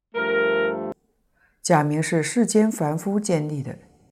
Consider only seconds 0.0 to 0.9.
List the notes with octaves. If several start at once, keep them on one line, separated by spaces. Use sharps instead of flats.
G2 F3 A3 A#4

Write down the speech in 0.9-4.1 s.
假名是世间凡夫建立的，